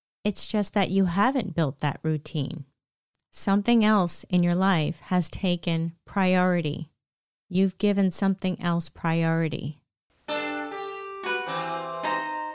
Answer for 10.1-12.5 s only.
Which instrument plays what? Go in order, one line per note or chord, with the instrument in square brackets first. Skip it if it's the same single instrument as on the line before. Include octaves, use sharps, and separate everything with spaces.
[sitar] G2 D4 [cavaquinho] A4
[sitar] G4
[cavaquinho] F#4 B4
[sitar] E3 C4
[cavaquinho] D#4 C5 A#5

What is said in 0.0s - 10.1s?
It's just that you haven't built that routine. Something else in your life has taken priority. You've given something else priority.